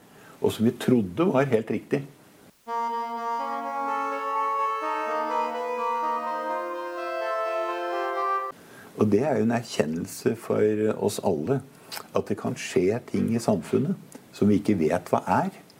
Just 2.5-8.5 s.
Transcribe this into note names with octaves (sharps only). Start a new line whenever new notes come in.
A#3
A#3
A#3
C#4
C#4
A4
C#5
A4
A4
D#4
A#3
B4
B4
A#3
D#4
C5
F4
C5
E5
A4
F4
C5
G4
G4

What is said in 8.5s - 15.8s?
Og det er jo en erkjennelse for oss alle at det kan skje ting i samfunnet som vi ikke vet hva er.